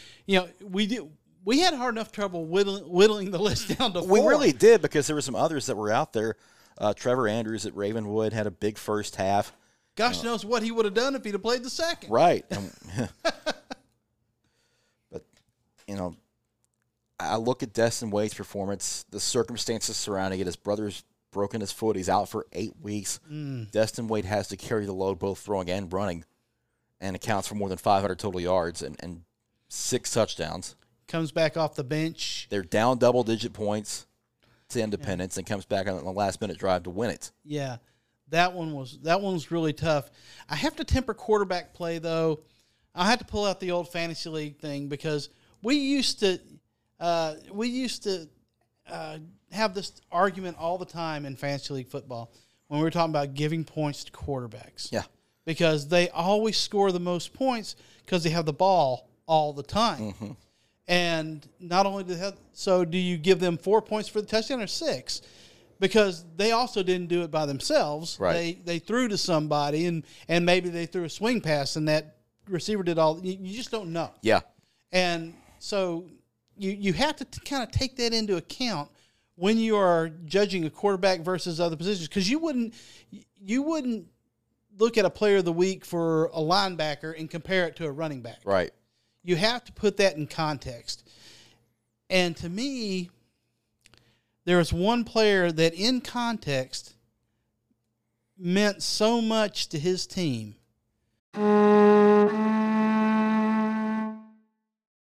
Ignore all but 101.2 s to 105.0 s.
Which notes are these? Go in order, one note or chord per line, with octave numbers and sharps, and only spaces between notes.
G#3
A3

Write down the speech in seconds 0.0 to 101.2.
you know we did we had hard enough trouble whittling, whittling the list down to we four. really did because there were some others that were out there. Uh, Trevor Andrews at Ravenwood had a big first half. Gosh knows what he would have done if he'd have played the second. Right. And- but, you know, I look at Destin Wade's performance, the circumstances surrounding it. His brother's broken his foot. He's out for eight weeks. Destin Wade has to carry the load both throwing and running and accounts for more than 500 total yards and, and six touchdowns. Comes back off the bench. They're down double digit points to Independence and comes back on the last minute drive to win it. Yeah, that one was that one was really tough. I have to temper quarterback play though. I had to pull out the old fantasy league thing because we used to uh, we used to uh, have this argument all the time in fantasy league football when we were talking about giving points to quarterbacks. Yeah. Because they always score the most points because they have the ball all the time. Mm-hmm. And not only do they have, so do you give them four points for the touchdown or six? Because they also didn't do it by themselves. Right. They they threw to somebody and and maybe they threw a swing pass and that receiver did all. You, you just don't know. Yeah. And so you you have to t- kind of take that into account when you are judging a quarterback versus other positions because you wouldn't you wouldn't look at a player of the week for a linebacker and compare it to a running back. Right. You have to put that in context. And to me, there was one player that, in context, meant so much to his team